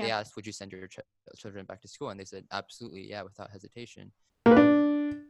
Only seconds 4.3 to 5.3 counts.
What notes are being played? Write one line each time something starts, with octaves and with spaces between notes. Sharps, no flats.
A#3
B4
D4